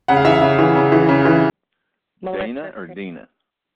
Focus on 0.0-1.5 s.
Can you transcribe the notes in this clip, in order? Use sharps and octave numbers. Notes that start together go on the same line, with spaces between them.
C#3 F#5
F5
E3 E5
F5
C#3
E3
C#3
E3
C#3
E3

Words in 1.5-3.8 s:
Melissa Dana or Dina?